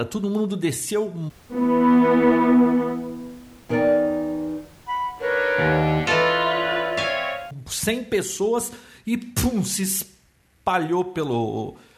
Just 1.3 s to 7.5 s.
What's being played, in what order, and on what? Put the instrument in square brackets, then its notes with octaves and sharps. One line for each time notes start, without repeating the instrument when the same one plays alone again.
[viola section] E3 B3
[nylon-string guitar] E2 D#4 A#4 B4 D5 G5
[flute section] F#5 B5
[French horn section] G#2 D3 [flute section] A#4 B4 C#5
[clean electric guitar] D#2
[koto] E3 A4 [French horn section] C#4 B4 [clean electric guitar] F4 [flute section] D#5
[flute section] D5 E5
[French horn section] C4 C#5 [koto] F5 G#5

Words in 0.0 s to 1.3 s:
Todo mundo desceu